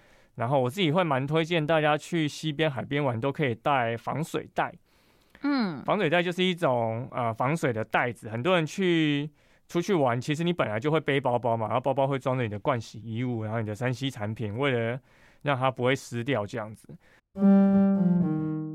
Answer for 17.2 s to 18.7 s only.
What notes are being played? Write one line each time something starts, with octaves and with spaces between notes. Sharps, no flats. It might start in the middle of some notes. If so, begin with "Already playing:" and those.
G3
F3
D#3